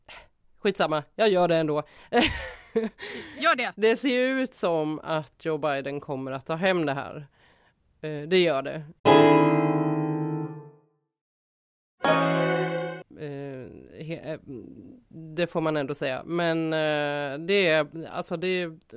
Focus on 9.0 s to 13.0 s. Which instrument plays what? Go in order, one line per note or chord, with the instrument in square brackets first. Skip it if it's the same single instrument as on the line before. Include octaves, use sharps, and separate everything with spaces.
[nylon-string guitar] D3 D#3 C4 E4 G#4
[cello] E3 [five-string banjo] C#4 A#4 [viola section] F#4 C5 F#5 [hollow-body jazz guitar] C#5 D#5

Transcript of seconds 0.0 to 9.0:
skitsamma, jag gör det ändå. Gör det! Det ser ut som att Joe Biden kommer att ta hem det här. Eh, Det gör det.